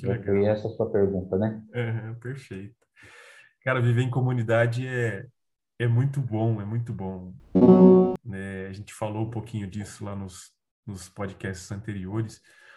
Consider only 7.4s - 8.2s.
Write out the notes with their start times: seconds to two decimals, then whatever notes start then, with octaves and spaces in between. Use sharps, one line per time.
7.55 F#2
7.61 B2
7.68 F#3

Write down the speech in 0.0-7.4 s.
Foi essa a sua pergunta, né? É, perfeito. Cara, viver em comunidade é, é muito bom, é muito bom.